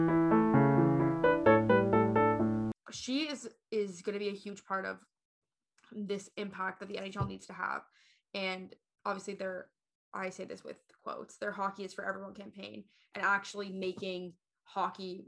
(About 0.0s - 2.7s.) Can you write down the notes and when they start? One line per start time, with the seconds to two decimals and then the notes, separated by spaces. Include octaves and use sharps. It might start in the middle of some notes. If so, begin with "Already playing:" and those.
Already playing: E3
0.08 E4
0.31 A3
0.54 C#3
0.77 E3
1.00 E4
1.23 D4 B4
1.46 A2 A4 C#5
1.69 G3 B4
1.92 A2 A4
2.16 D4 A4
2.39 A2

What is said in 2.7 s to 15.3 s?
She is is going to be a huge part of this impact that the NHL needs to have. And obviously they're I say this with quotes, their hockey is for everyone campaign and actually making hockey